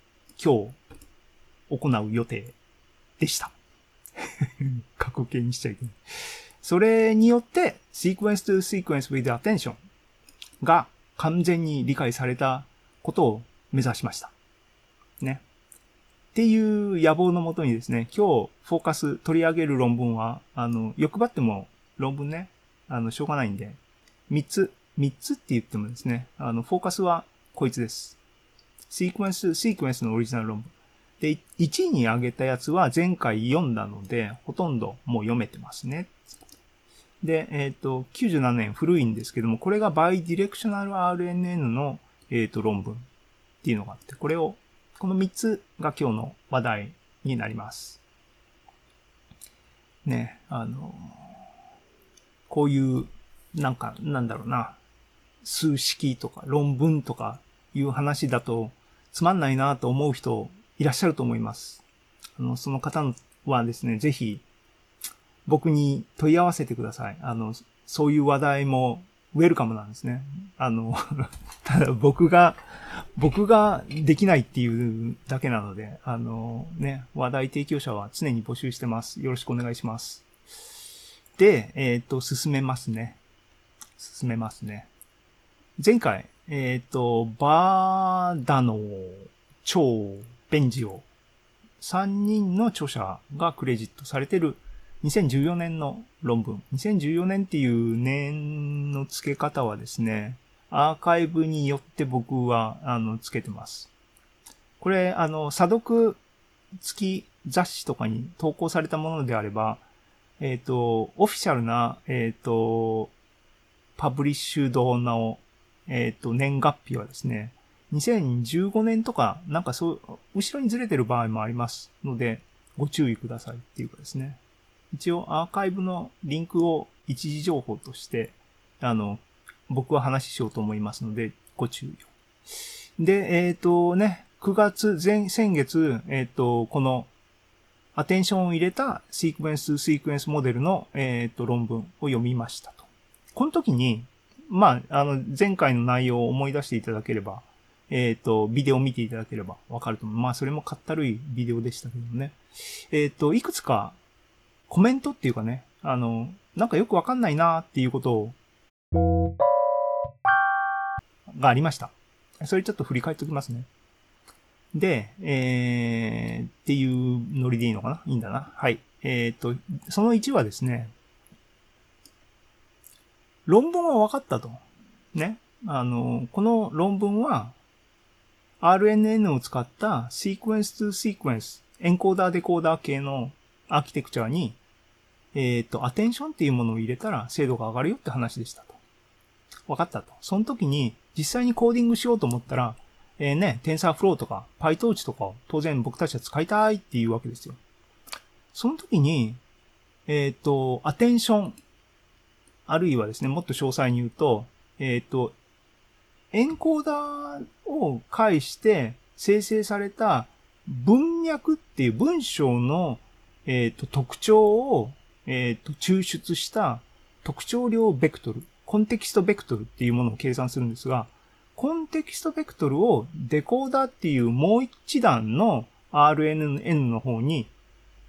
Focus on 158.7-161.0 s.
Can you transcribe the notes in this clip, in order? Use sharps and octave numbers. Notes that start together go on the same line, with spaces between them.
F2 F3 E4 B4 F5
C#5 D5 F5 B5
G5 C#6 D6 F6 G6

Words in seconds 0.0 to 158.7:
今日行う予定でした。過去形にしちゃいけない。それによって、sequence to sequence with attention が完全に理解されたことを目指しました。ね。っていう野望のもとにですね、今日フォーカス取り上げる論文は、あの、欲張っても論文ね、あの、しょうがないんで、3つ、3つって言ってもですね、あの、フォーカスは こいつです。シークエンス、シークエンスのオリジナル論文。で、1位に挙げたやつは前回読んだので、ほとんどもう読めてますね。で、えっ、ー、と、97年古いんですけども、これがバイディレクショナル RNN の、えっ、ー、と、論文っていうのがあって、これを、この3つが今日の話題 になります。ね、あの、こういう、なんか、なんだろうな、数式とか論文とかいう話だとつまんないなと思う人いらっしゃると思います。あの、その方はですね、ぜひ僕に問い合わせてください。あの、そういう話題もウェルカムなんですね。あの、ただ僕が、僕ができないっていうだけなので、あのね、話題提供者は常に募集してます。よろしくお願いします。で、えっ、と、進めますね。進めますね。前回、えっ、と、バーダノ、超、ベンジオ、3人の著者がクレジットされてる 2014年の論文。2014年っていう年の付け方はですね、アーカイブによって僕は、あの、付けてます。これ、あの、査読付き雑誌とかに投稿されたものであれば、えっ、と、オフィシャルな、えっ、と、パブリッシュドの、えっ、と、年月日はですね、2015年とか、なんかそう、後ろにずれてる場合もありますので、ご注意くださいっていうかですね。一応アーカイブのリンクを一時情報として、あの、僕は話しようと思いますので、ご注意を。で、えっ、とね、9月、前、先月、えっ、と、この、アテンションを入れたシークエンス、シークエンスモデルの、えっ、と、論文を読みましたと。この時に、まあ、あの、前回の内容を思い出していただければ、えっ、と、ビデオを見ていただければわかると思う。まあ、それもかったるいビデオでしたけどね。えっ、と、いくつかコメントっていうかね、あの、なんかよくわかんないなっていうこと